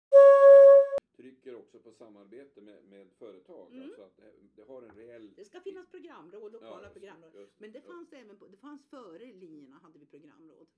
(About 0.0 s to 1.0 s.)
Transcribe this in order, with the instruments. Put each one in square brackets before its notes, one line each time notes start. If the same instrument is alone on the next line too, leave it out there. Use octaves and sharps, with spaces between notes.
[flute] C#5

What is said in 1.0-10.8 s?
trycker också på samarbete med, med företag. Mm. Alltså att det, det har en reell... Det ska finnas programråd, lokala just- programråd. just- Men det ja. fanns det även på, det fanns före linjerna hade vi programråd.